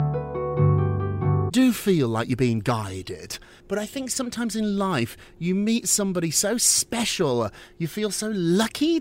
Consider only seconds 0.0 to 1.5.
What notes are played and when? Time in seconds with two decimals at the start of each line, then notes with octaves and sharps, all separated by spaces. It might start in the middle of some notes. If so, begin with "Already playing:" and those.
Already playing: D2 D3 A3 C4 D5 E5 F#5
0.14 B4
0.35 F#4
0.56 G2 D3 A3 C4 F#4
0.78 G4
1.00 G4
1.21 G2 D3 A3 C4 F#4